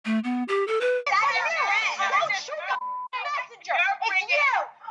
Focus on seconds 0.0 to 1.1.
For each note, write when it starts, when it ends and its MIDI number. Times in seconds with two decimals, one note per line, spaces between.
0.05 0.19 57
0.24 0.43 59
0.48 0.66 67
0.68 0.79 69
0.81 0.97 71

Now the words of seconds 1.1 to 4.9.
is on you. Don't shoot the messenger. It's you.